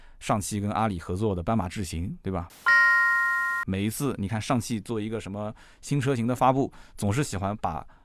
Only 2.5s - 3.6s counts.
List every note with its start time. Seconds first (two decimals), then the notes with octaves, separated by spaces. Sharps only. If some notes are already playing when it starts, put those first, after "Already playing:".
2.66 C6 F6 A#6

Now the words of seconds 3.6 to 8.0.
每一次你看上汽做一个什么新车型的发布，总是喜欢把